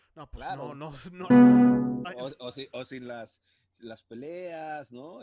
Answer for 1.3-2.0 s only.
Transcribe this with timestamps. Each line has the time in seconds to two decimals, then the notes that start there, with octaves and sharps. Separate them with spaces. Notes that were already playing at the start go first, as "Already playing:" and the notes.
Already playing: C#2 B2 B3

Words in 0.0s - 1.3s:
No, pues Claro. no, no, no.